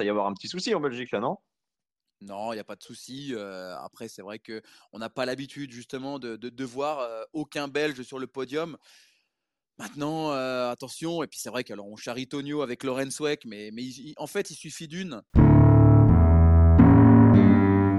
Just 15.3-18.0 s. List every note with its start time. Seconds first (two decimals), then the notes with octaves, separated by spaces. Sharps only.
15.36 D1 A2 D3
16.09 E2
16.78 A2 A#3 C#4
17.34 G2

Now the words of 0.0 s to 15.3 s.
y avoir un petit souci en Belgique, là, non? Non, il n'y a pas de souci. Euh, après, c'est vrai que on n'a pas l'habitude justement de, de, de voir euh, aucun Belge sur le podium. Maintenant, euh, attention, et puis c'est vrai qu'alors on charrie Tonio avec Lorenz Weck, mais, mais en fait, il suffit d'une.